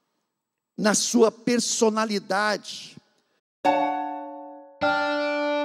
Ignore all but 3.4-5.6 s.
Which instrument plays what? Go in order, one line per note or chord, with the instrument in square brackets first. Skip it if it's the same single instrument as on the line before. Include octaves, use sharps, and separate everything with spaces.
[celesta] D4 F5 [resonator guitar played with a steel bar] C#5 F#5 A5
[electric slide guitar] D4 [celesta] D5 G5 F6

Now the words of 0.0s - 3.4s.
na sua personalidade,